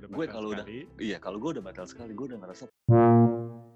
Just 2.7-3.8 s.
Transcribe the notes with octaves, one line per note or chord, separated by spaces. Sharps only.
A#2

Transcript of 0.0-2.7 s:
udah Gue kalau udah- Iya, kalau gue udah batal sekali, gue udah ngerasa